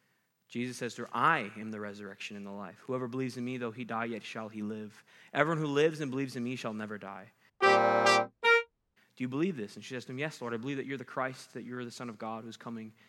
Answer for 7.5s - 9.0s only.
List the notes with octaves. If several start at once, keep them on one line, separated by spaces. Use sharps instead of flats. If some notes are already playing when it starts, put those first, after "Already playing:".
A#2 G3 C4 G4
G4
A#4